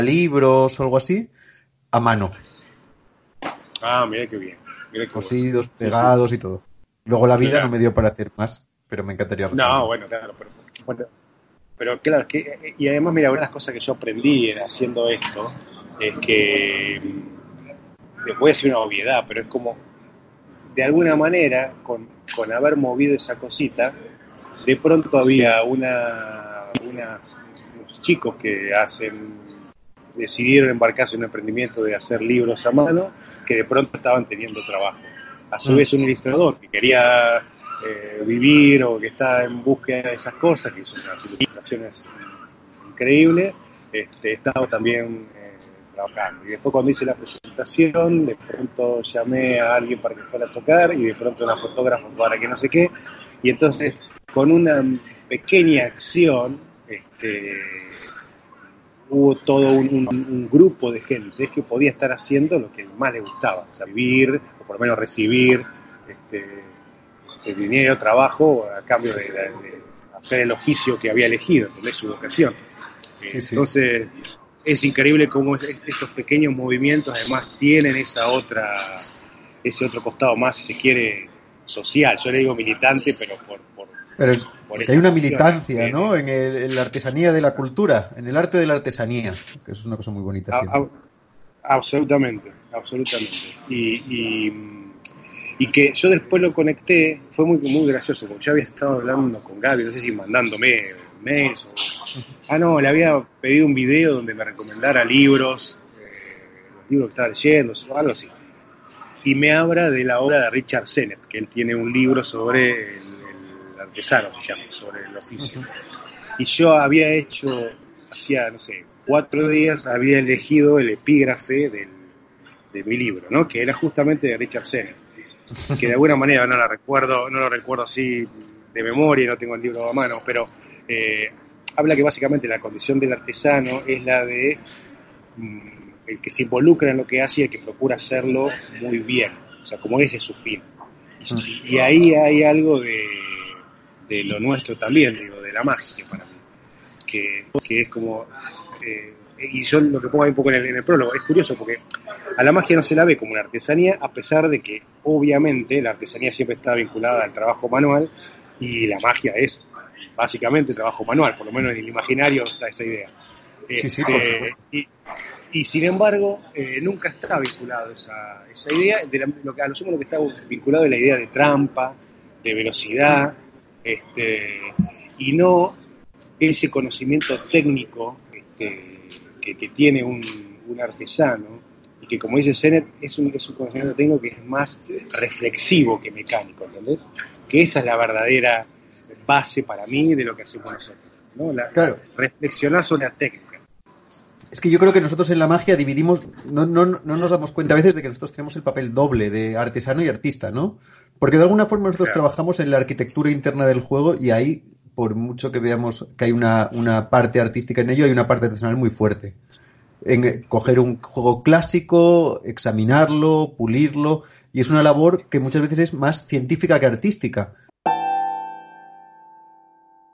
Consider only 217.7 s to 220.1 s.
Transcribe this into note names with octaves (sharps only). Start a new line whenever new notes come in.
G5 A5